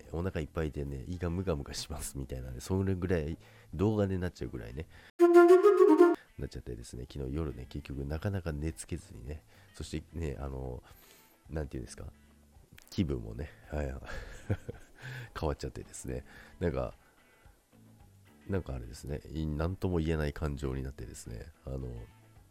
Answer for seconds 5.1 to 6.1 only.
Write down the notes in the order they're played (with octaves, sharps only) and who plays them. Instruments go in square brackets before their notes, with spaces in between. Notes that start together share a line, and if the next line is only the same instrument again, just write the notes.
[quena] F4
F4
F#4
G#4
F#4
D#4
F4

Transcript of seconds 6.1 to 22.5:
なっちゃってですね、昨日夜ね、結局なかなか寝つけずにね、そしてね、あの、なんていうんですか、気分もね、はい、変わっちゃってですね、なんか、なんかあれですね、何とも言えない感情になってですね、あの、